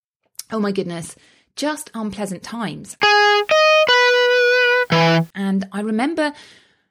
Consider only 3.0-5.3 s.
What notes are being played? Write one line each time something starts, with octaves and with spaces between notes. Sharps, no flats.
G#4
D#5
B4
E3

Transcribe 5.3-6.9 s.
And I remember